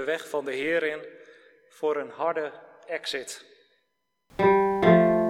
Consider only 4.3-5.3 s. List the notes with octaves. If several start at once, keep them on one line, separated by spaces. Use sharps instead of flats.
G3
F3 A3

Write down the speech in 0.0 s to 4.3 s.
weg van de Heer in, voor een harde exit.